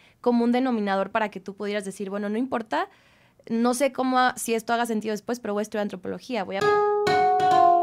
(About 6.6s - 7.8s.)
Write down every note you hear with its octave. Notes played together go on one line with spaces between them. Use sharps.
G#4
F#4
F#4
F4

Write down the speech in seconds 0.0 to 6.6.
común denominador para que tú pudieras decir, bueno, no importa, no sé cómo, si esto haga sentido después, pero voy a estudiar antropología, voy a